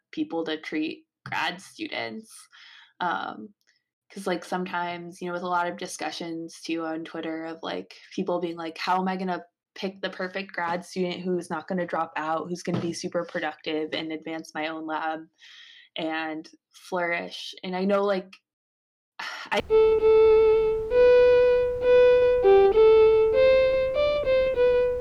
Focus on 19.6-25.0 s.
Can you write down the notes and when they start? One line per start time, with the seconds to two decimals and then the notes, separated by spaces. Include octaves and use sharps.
19.71 A4
20.01 A4
20.92 B4
21.83 B4
22.44 G4
22.74 A4
23.35 C5
23.95 D5
24.26 C5
24.56 B4